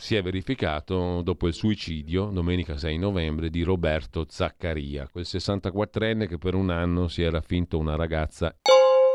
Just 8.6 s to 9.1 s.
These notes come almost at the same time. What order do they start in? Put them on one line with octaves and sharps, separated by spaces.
G#5 C5 C6